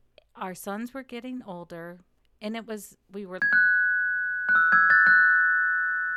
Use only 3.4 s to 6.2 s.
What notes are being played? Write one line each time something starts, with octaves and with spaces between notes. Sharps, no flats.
G#6
F#6
F#6
E6
E6 G#6
F#6 A6
F#6 A6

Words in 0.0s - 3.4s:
Our sons were getting older, and it was, we were